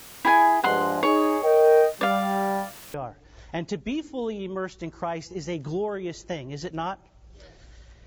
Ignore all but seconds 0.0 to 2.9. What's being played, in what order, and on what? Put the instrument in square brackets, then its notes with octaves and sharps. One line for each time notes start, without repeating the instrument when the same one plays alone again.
[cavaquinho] E4 G#4 G#5
[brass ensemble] G2 F3 G#3 [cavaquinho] F#5 C6
[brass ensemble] D#4 G#4 [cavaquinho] C#5
[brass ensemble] A#4 D#5 G5
[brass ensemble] G3 [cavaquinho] D5 F5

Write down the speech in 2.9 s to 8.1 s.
are. And to be fully immersed in Christ is a glorious thing, is it not?